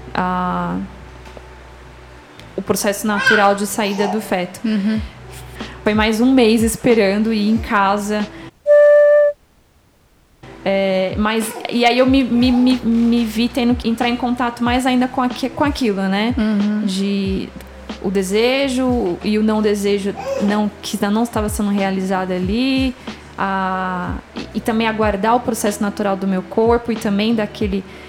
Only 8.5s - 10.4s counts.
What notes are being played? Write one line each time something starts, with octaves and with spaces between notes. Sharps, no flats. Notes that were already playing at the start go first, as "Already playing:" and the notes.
D5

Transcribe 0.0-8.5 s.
a, o processo natural de saída do feto. Foi mais um mês esperando ir em casa.